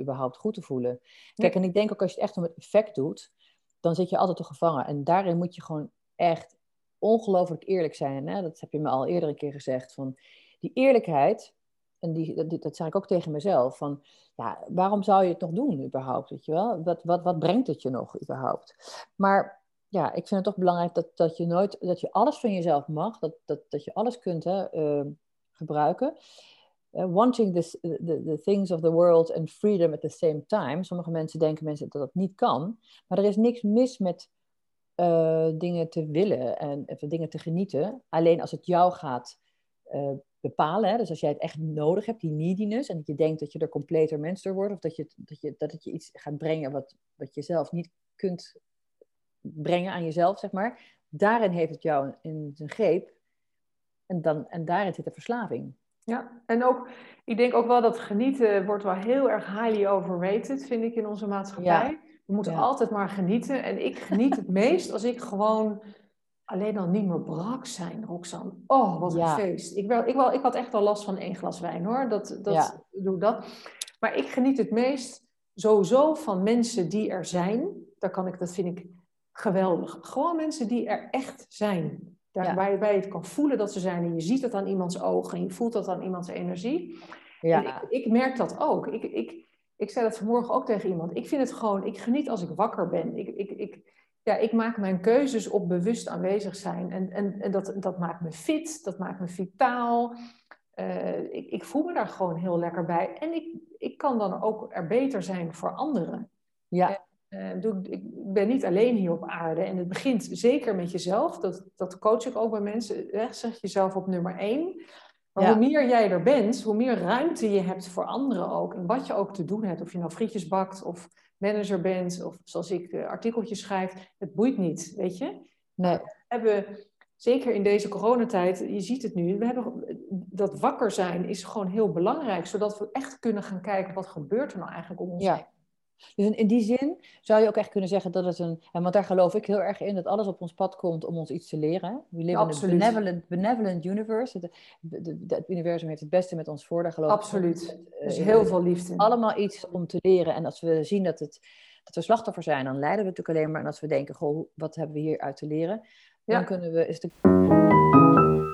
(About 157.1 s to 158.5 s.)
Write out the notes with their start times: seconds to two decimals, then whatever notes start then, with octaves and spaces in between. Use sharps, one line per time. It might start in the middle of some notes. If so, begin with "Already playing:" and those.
157.25 F#2
157.47 E3 G#3 D#4
157.71 D#2 B5
157.93 C#3 E3 D#6
158.16 D#2 E6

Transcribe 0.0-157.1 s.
überhaupt goed te voelen. Kijk, en ik denk ook als je het echt om het effect doet, dan zit je altijd te gevangen. En daarin moet je gewoon echt ongelooflijk eerlijk zijn. Hè? Dat heb je me al eerder een keer gezegd. Van die eerlijkheid, en die, dat, dat zeg ik ook tegen mezelf, van ja, waarom zou je het nog doen überhaupt, weet je wel? Wat, wat, wat brengt het je nog überhaupt? Maar ja, ik vind het toch belangrijk dat, dat je nooit, dat je alles van jezelf mag, dat, dat, dat je alles kunt hè, uh, gebruiken. Uh, wanting the, the things of the world and freedom at the same time. Sommige mensen denken mensen dat dat niet kan. Maar er is niks mis met uh, dingen te willen en even dingen te genieten. Alleen als het jou gaat uh, bepalen. Hè? Dus als jij het echt nodig hebt, die neediness, en dat je denkt dat je er completer mens door wordt, of dat, je, dat, je, dat het je iets gaat brengen wat, wat je zelf niet kunt brengen aan jezelf, zeg maar. Daarin heeft het jou in zijn greep. En, dan, en daarin zit de verslaving. Ja, en ook, ik denk ook wel dat genieten wordt wel heel erg highly overrated, vind ik, in onze maatschappij. We moeten altijd maar genieten. En ik geniet het meest als ik gewoon alleen al niet meer brak zijn, Roxanne. Oh, wat een feest. Ik, wel, ik, wel, ik had echt wel last van één glas wijn, hoor. Dat, dat doe dat. Maar ik geniet het meest sowieso van mensen die er zijn. Daar kan ik, dat vind ik geweldig. Gewoon mensen die er echt zijn. Daar, Waarbij je het kan voelen dat ze zijn. En je ziet het aan iemands ogen. En je voelt dat aan iemands energie. Ja. Ik, ik merk dat ook. Ik, ik, ik zei dat vanmorgen ook tegen iemand. Ik vind het gewoon, ik geniet als ik wakker ben. Ik, ik, ik, ja, ik maak mijn keuzes op bewust aanwezig zijn. En, en, en dat, dat maakt me fit, dat maakt me vitaal. Uh, ik, ik voel me daar gewoon heel lekker bij. En ik, ik kan dan ook er beter zijn voor anderen. Ja. Uh, ik ben niet alleen hier op aarde. En het begint zeker met jezelf. Dat, dat coach ik ook bij mensen. Zeg jezelf op nummer één. Maar hoe meer jij er bent, hoe meer ruimte je hebt voor anderen ook. En wat je ook te doen hebt. Of je nou frietjes bakt of manager bent. Of zoals ik uh, artikeltjes schrijf. Het boeit niet, weet je. Nee. We hebben, zeker in deze coronatijd, je ziet het nu. We hebben, dat wakker zijn is gewoon heel belangrijk. Zodat we echt kunnen gaan kijken, wat gebeurt er nou eigenlijk om ons heen. Ja. Dus in die zin zou je ook echt kunnen zeggen dat het een. En want daar geloof ik heel erg in dat alles op ons pad komt om ons iets te leren. We live in benevolent, benevolent universe. Het, het, universum heeft het beste met ons voor. Daar geloof Absoluut. Ik uh, dus heel veel liefde. Allemaal iets om te leren. En als we zien dat, het, dat we slachtoffer zijn, dan lijden we natuurlijk alleen maar. En als we denken, goh, wat hebben we hier uit te leren? Dan kunnen we, is het een